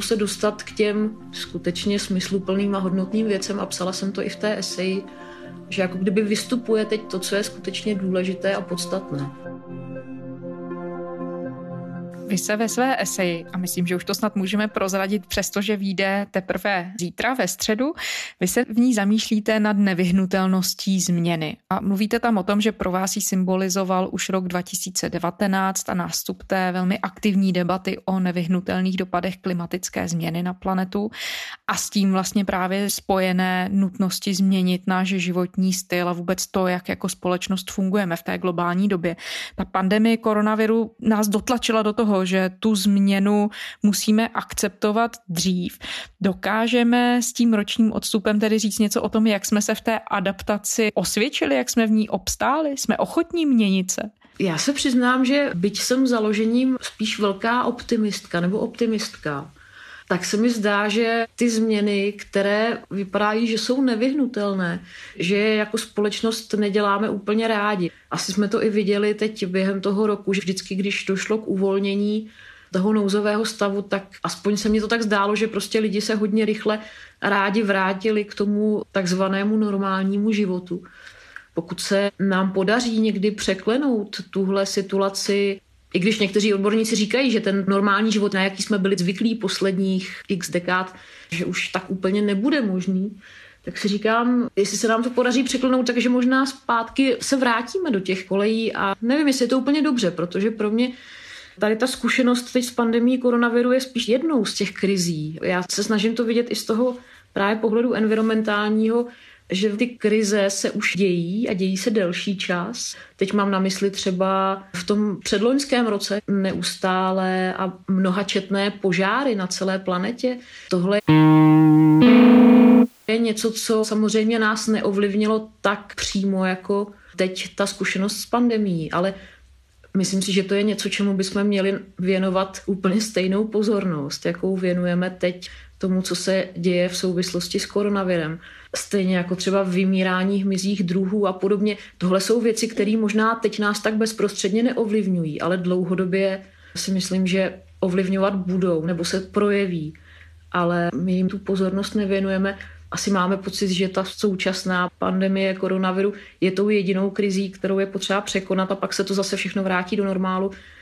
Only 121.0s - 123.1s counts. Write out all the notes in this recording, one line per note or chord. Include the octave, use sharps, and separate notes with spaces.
D#3
A3 B3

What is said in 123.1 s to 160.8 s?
je něco, co samozřejmě nás neovlivnilo tak přímo jako teď ta zkušenost s pandemí, ale myslím si, že to je něco, čemu bychom měli věnovat úplně stejnou pozornost, jakou věnujeme teď tomu, co se děje v souvislosti s koronavirem. Stejně jako třeba vymírání hmyzích druhů a podobně. Tohle jsou věci, které možná teď nás tak bezprostředně neovlivňují, ale dlouhodobě si myslím, že ovlivňovat budou nebo se projeví. Ale my jim tu pozornost nevěnujeme. Asi máme pocit, že ta současná pandemie koronaviru je tou jedinou krizí, kterou je potřeba překonat a pak se to zase všechno vrátí do normálu.